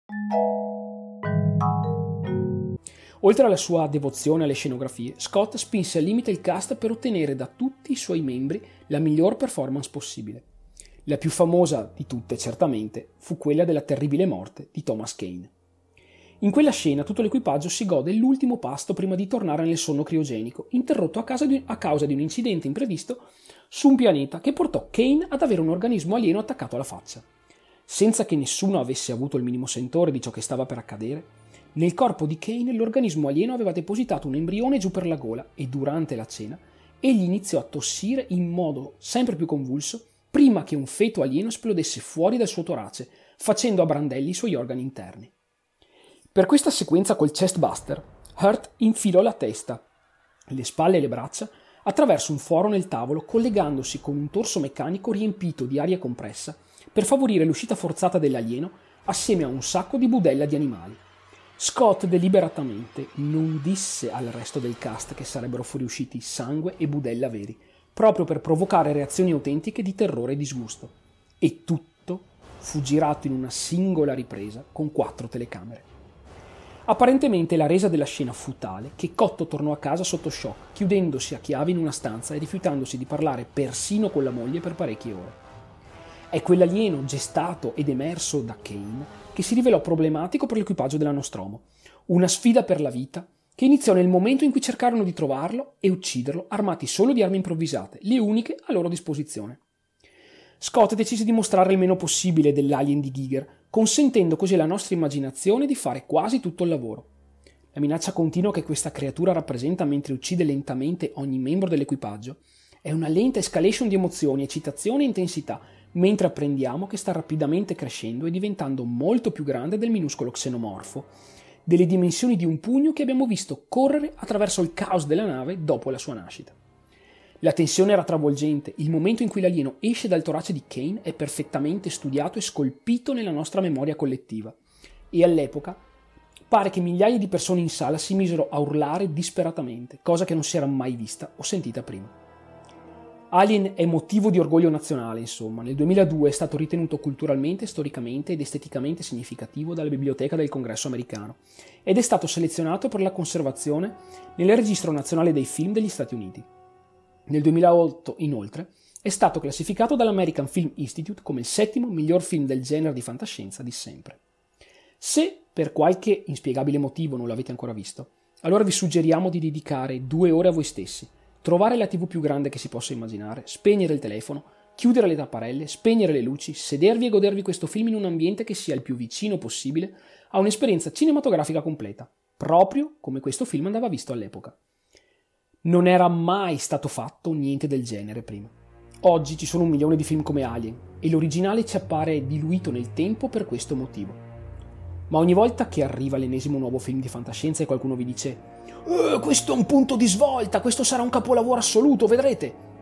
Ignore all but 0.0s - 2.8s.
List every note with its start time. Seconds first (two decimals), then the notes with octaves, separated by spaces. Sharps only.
0.09 G#3 A6
0.30 B4 D#5 E5 F#5 G#5 A#5
1.23 G#2 B2 D#3 E3 G3
1.61 F#5 G#5 B5 C#6 D#6 E6
1.84 A#4
2.24 G2 C3 G3 A#3 F#4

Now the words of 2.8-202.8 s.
Oltre alla sua devozione alle scenografie, Scott spinse al limite il cast per ottenere da tutti i suoi membri la miglior performance possibile. La più famosa di tutte, certamente, fu quella della terribile morte di Thomas Kane. In quella scena tutto l'equipaggio si gode l'ultimo pasto prima di tornare nel sonno criogenico, interrotto a, di, a causa di un incidente imprevisto su un pianeta che portò Kane ad avere un organismo alieno attaccato alla faccia. Senza che nessuno avesse avuto il minimo sentore di ciò che stava per accadere, nel corpo di Kane l'organismo alieno aveva depositato un embrione giù per la gola e durante la cena egli iniziò a tossire in modo sempre più convulso prima che un feto alieno esplodesse fuori dal suo torace, facendo a brandelli i suoi organi interni. Per questa sequenza col chestbuster, Hurt infilò la testa, le spalle e le braccia attraverso un foro nel tavolo collegandosi con un torso meccanico riempito di aria compressa per favorire l'uscita forzata dell'alieno assieme a un sacco di budella di animali. Scott deliberatamente non disse al resto del cast che sarebbero fuoriusciti sangue e budella veri, proprio per provocare reazioni autentiche di terrore e disgusto. E tutto fu girato in una singola ripresa con quattro telecamere. Apparentemente la resa della scena fu tale che Cotto tornò a casa sotto shock, chiudendosi a chiave in una stanza e rifiutandosi di parlare persino con la moglie per parecchie ore. È quell'alieno gestato ed emerso da Kane che si rivelò problematico per l'equipaggio della Nostromo. Una sfida per la vita che iniziò nel momento in cui cercarono di trovarlo e ucciderlo armati solo di armi improvvisate, le uniche a loro disposizione. Scott decise di mostrare il meno possibile dell'alien di Giger, consentendo così alla nostra immaginazione di fare quasi tutto il lavoro. La minaccia continua che questa creatura rappresenta mentre uccide lentamente ogni membro dell'equipaggio è una lenta escalation di emozioni, eccitazione e intensità, mentre apprendiamo che sta rapidamente crescendo e diventando molto più grande del minuscolo xenomorfo, delle dimensioni di un pugno che abbiamo visto correre attraverso il caos della nave dopo la sua nascita. La tensione era travolgente, il momento in cui l'alieno esce dal torace di Kane è perfettamente studiato e scolpito nella nostra memoria collettiva. E all'epoca pare che migliaia di persone in sala si misero a urlare disperatamente, cosa che non si era mai vista o sentita prima. Alien è motivo di orgoglio nazionale, insomma. Nel 2002 è stato ritenuto culturalmente, storicamente ed esteticamente significativo dalla Biblioteca del Congresso americano ed è stato selezionato per la conservazione nel Registro Nazionale dei Film degli Stati Uniti. Nel 2008, inoltre, è stato classificato dall'American Film Institute come il settimo miglior film del genere di fantascienza di sempre. Se per qualche inspiegabile motivo non l'avete ancora visto, allora vi suggeriamo di dedicare due ore a voi stessi, trovare la TV più grande che si possa immaginare, spegnere il telefono, chiudere le tapparelle, spegnere le luci, sedervi e godervi questo film in un ambiente che sia il più vicino possibile a un'esperienza cinematografica completa, proprio come questo film andava visto all'epoca. Non era mai stato fatto niente del genere prima. Oggi ci sono un milione di film come Alien e l'originale ci appare diluito nel tempo per questo motivo. Ma ogni volta che arriva l'ennesimo nuovo film di fantascienza e qualcuno vi dice eh, questo è un punto di svolta, questo sarà un capolavoro assoluto, vedrete.